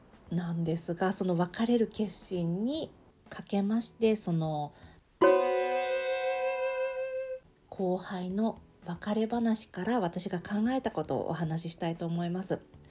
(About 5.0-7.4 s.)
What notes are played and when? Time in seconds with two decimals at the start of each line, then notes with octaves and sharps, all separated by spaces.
5.22 F#4 C5 C#5 F#5 B5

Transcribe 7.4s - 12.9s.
後輩の別れ話から私が考えたことをお話ししたいと思います。